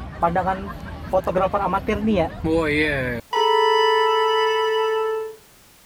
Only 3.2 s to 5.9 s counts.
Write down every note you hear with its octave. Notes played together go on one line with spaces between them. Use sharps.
G#4 A4 A#5 B5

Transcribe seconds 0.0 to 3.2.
pandangan fotografer amatir nih ya, Oh iya.